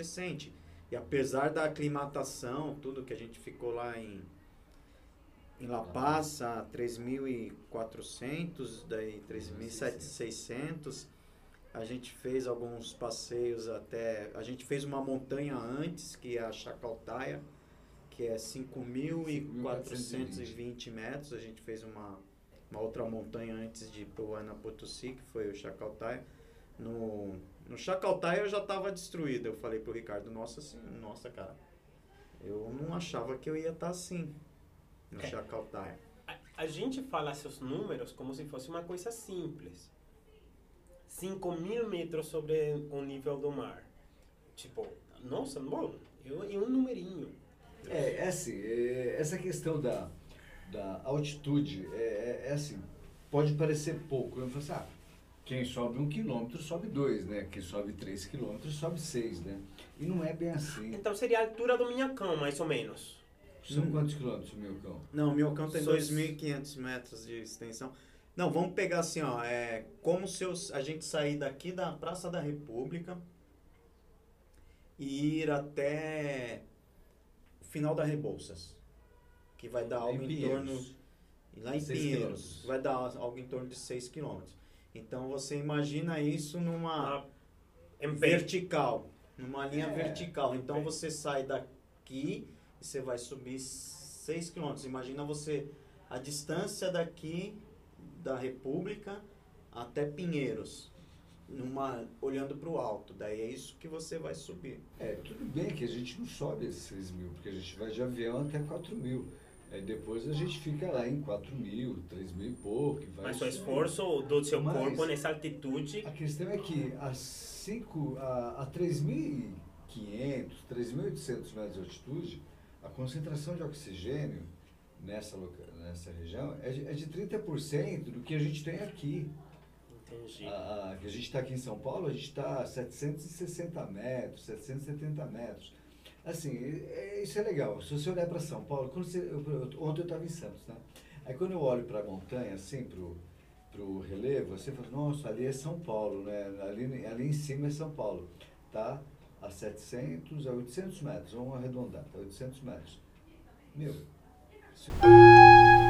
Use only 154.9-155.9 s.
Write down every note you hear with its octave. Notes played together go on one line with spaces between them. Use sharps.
A#2 F4 G#5
G5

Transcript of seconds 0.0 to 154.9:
sente. E apesar da aclimatação, tudo que a gente ficou lá em em La Paz, a 3.400, daí 3.600, a gente fez alguns passeios até, a gente fez uma montanha antes, que é a Chacaltaia, que é 5.420 metros. A gente fez uma, uma outra montanha antes de ir para o Ana Potosí, que foi o Chacaltaia. No, no Chacaltaia eu já estava destruído. Eu falei pro Ricardo, nossa, assim, nossa, cara, eu não achava que eu ia estar assim no É. Chacaltaia. A, a gente fala seus números como se fosse uma coisa simples. 5 mil metros sobre o nível do mar. Tipo, nossa, bom, é um numerinho. Assim, é, essa questão da, da altitude, é, é, é assim, pode parecer pouco. Eu falo assim, ah, quem sobe um quilômetro sobe dois, né? Quem sobe três quilômetros sobe seis, né? E não é bem assim. Então seria a altura do Minhacão, mais ou menos. São quantos quilômetros, meu cão? Não, o Miocão tem Só 2.500 metros de extensão. Não, vamos pegar assim, ó, é como se eu- a gente sair daqui da Praça da República e ir até o final da Rebouças, que vai dar algo em, torno lá em Pinheiros, vai dar algo em torno de 6 quilômetros. Então você imagina isso numa em vertical, numa linha É, vertical. Então você sai daqui e você vai subir 6 quilômetros. Imagina você a distância daqui da República até Pinheiros, numa olhando para o alto. Daí é isso que você vai subir. É, tudo bem que a gente não sobe esses 6 mil, porque a gente vai de avião até 4 mil. Aí depois a gente fica lá em 4 mil, 3 mil e pouco. e vai Mas o esforço do seu Mas- corpo nessa altitude A questão é que a, cinco, a, a 3.500, 3.800 metros de altitude, a concentração de oxigênio nessa, loca, nessa região é de, é de 30% do que a gente tem aqui. Entendi. A, a- que a gente está aqui em São Paulo, a gente está a 760 metros, 770 metros. Assim, é- isso é legal. Se você olhar para São Paulo, quando você, eu- ontem eu estava em Santos, né? Aí quando eu olho para a montanha, assim, pro, pro relevo, você fala, nossa, ali é São Paulo, né? Ali, ali em cima é São Paulo, tá? A 700, a 800 metros, vamos arredondar, tá? 800 metros. Meu, se